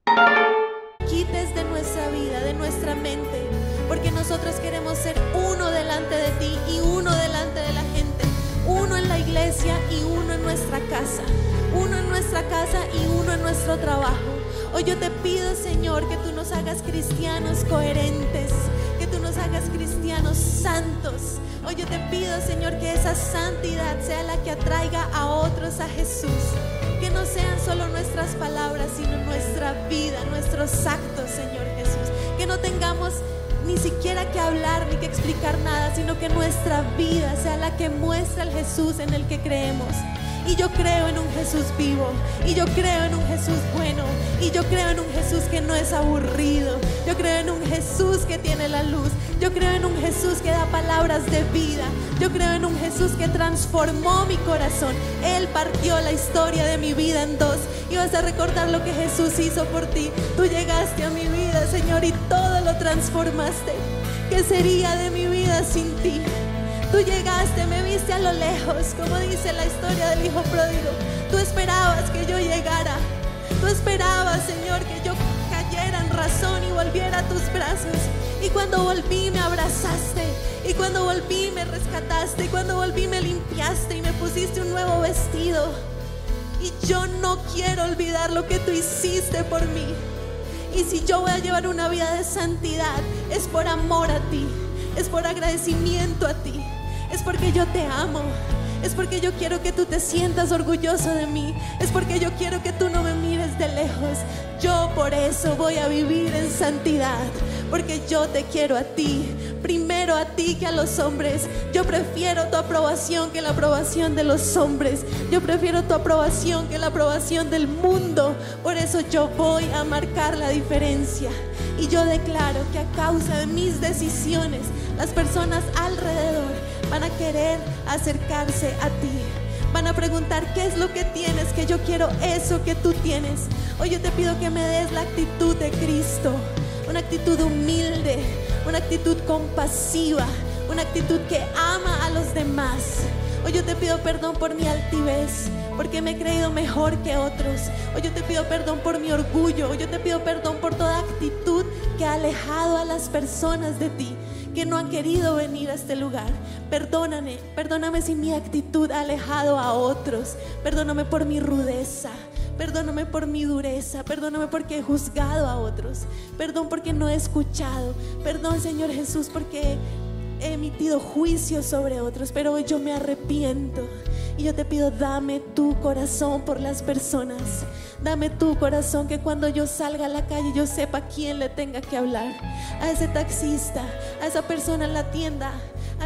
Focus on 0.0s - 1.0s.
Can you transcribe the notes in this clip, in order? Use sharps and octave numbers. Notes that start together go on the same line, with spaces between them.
A#5
F5
D5
A4